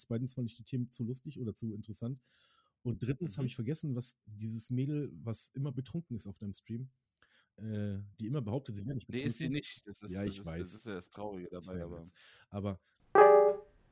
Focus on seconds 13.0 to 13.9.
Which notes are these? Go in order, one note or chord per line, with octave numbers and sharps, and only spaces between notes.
G4 G#4 D5